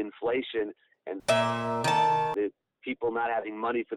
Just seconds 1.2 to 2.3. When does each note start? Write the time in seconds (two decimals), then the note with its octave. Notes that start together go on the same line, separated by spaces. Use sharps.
1.28 A#2 E5
1.84 D#3 A5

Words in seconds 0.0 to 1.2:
inflation and